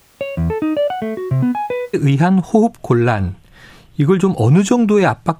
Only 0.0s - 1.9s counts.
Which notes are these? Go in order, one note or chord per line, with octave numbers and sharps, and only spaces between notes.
C#5
E2
A4
D#4
D5
F#5
A3
F#4
C3
B3
G#5
B4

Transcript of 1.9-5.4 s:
의한 호흡 곤란, 이걸 좀 어느 정도의 압박